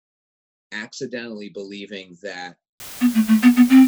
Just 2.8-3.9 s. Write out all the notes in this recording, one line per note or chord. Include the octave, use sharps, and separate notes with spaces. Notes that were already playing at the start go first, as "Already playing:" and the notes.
B3
A3
A3
B3
B3
C4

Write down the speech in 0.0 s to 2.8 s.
accidentally believing that